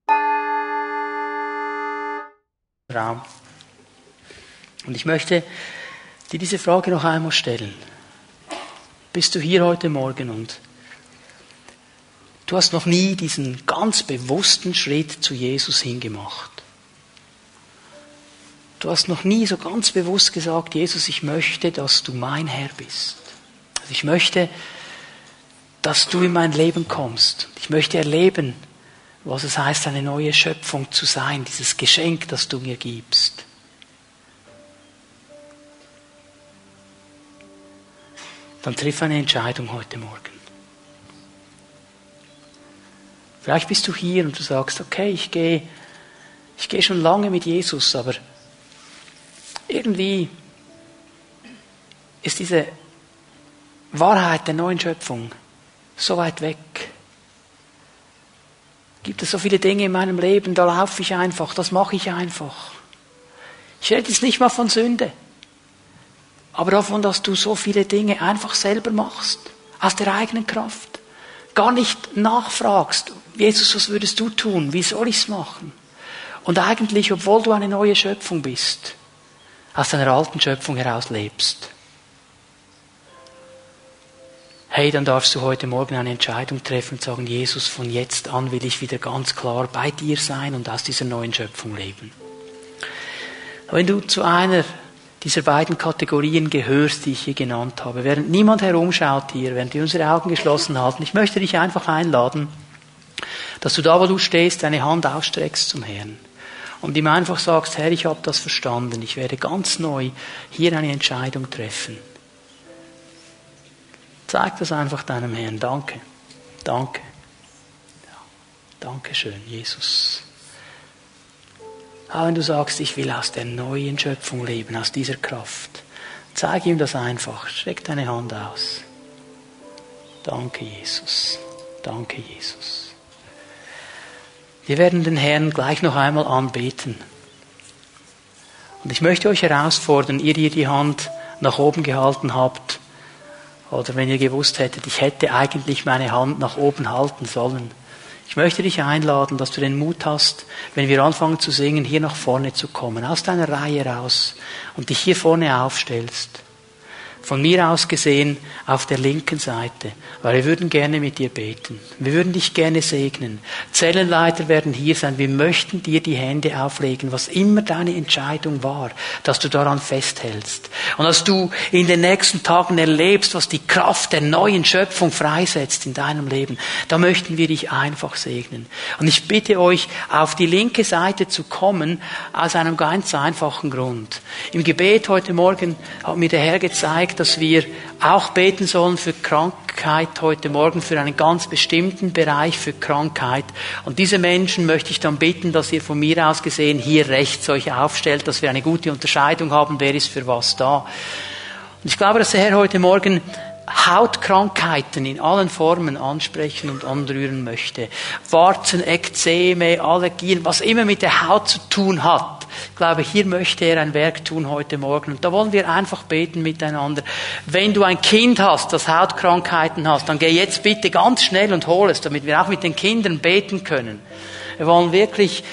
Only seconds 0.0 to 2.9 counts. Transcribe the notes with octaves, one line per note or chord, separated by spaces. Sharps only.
D4 G#4 A5